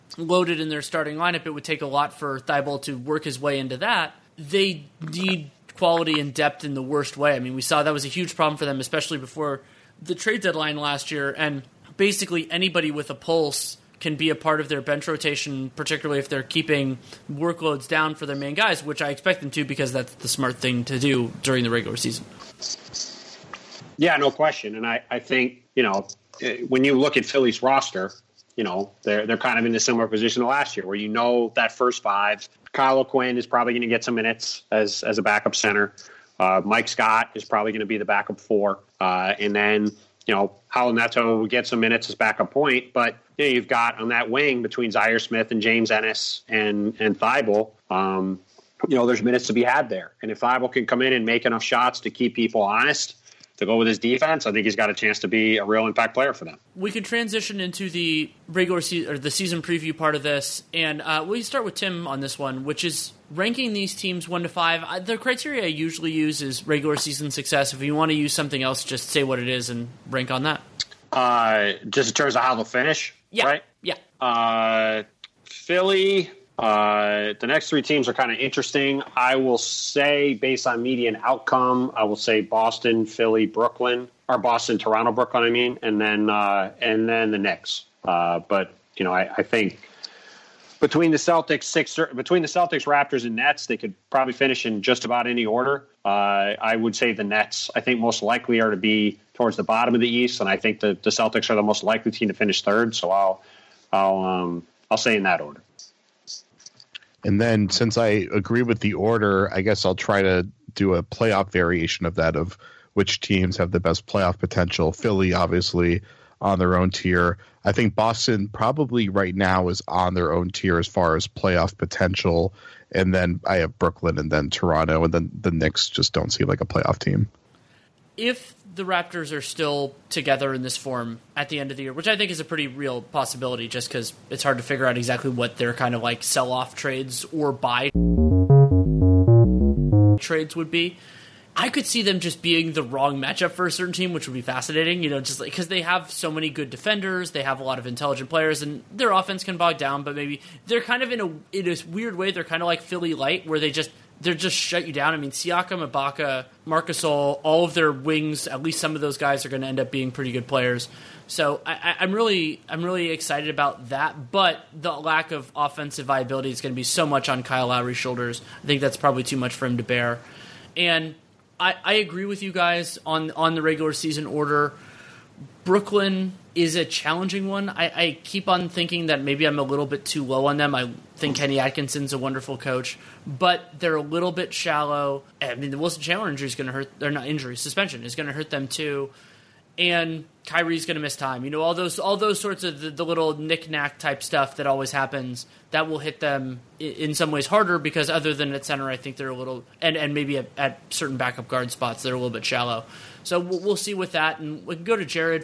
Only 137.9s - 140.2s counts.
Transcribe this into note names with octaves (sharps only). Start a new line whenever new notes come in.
A#1
D#2
F#2
C#3
F#2
G#1
F#2
A#2
B1
C#2
G1
G#2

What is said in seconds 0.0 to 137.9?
loaded in their starting lineup, it would take a lot for Thybulle to work his way into that. They need quality and depth in the worst way. I mean, we saw that was a huge problem for them, especially before the trade deadline last year. And basically, anybody with a pulse can be a part of their bench rotation, particularly if they're keeping workloads down for their main guys, which I expect them to because that's the smart thing to do during the regular season. Yeah, no question. And I, I think, you know, when you look at Philly's roster, you know they're they're kind of in a similar position to last year, where you know that first five, Kyle Quinn is probably going to get some minutes as as a backup center. Uh, Mike Scott is probably going to be the backup four, uh, and then you know Raul Neto will get some minutes as backup point. But you know, you've got on that wing between Zhaire Smith and James Ennis and and Thybulle, um, you know, there's minutes to be had there. And if Thybulle can come in and make enough shots to keep people honest, to go with his defense, I think he's got a chance to be a real impact player for them. We can transition into the regular season or the season preview part of this, and uh, we start with Tim on this one, which is ranking these teams one to five. the criteria I usually use is regular season success. If you want to use something else, just say what it is and rank on that. Uh, just in terms of how they'll finish, yeah, right? Yeah. Uh, Philly, uh, the next three teams are kind of interesting. I will say, based on median outcome, I will say Boston, Philly, Brooklyn, or Boston, Toronto, Brooklyn. I mean, and then uh, and then the Knicks. Uh, but you know, I, I, think between the Celtics, six between the Celtics, Raptors, and Nets, they could probably finish in just about any order. Uh, I would say the Nets. I think most likely are to be towards the bottom of the East, and I think the, the Celtics are the most likely team to finish third. So I'll I'll um, I'll say in that order. And then since I agree with the order, I guess I'll try to do a playoff variation of that of which teams have the best playoff potential. Philly, obviously, on their own tier. I think Boston probably right now is on their own tier as far as playoff potential. And then I have Brooklyn and then Toronto, and then the Knicks just don't seem like a playoff team. If the Raptors are still together in this form at the end of the year, which I think is a pretty real possibility just because it's hard to figure out exactly what their kind of like sell off trades or buy